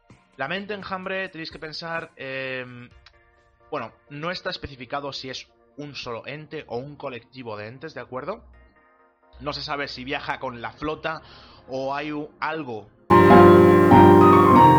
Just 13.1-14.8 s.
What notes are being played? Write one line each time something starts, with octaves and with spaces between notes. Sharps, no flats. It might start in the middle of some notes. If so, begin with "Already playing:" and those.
Already playing: G2 F3 G#5 A#5 C6
G2 F3 F5 G#5
G2 F3 G5 A#5
D#6
C#6
C6
F2 C3 D#3 A#5 C#6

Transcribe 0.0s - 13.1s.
La mente enjambre tenéis que pensar... Em, bueno, no está especificado si es un solo ente o un colectivo de entes, ¿de acuerdo? No se sabe si viaja con la flota o hay algo